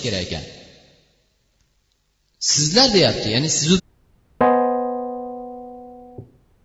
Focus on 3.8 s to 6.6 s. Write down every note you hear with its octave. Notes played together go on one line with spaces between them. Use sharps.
B3 C5 D#5 G#5